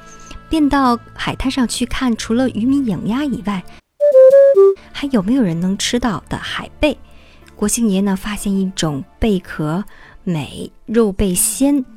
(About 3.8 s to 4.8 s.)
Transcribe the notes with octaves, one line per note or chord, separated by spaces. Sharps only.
D5
C5
C#5
G4